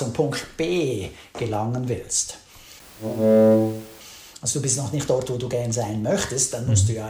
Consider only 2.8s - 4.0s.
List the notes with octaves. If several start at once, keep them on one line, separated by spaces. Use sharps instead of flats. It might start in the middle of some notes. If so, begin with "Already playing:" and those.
A2
B2
A2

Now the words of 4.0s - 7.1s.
also du bist noch nicht dort, wo du gern sein möchtest, dann musst du ja